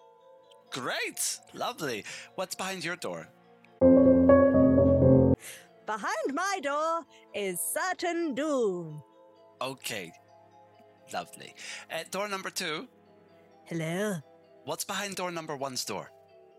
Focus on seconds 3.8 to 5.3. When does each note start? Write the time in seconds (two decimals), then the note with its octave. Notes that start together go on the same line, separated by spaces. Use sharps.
3.81 F2 C5
3.97 C#5
4.05 F2 C5
4.29 F2 C#5
4.54 F1 D#5
4.77 C3 C#5
5.02 F1 C5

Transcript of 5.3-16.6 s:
Behind my door is certain doom. Okay. Lovely. Uh, door number two. Hello. What's behind door number one's door?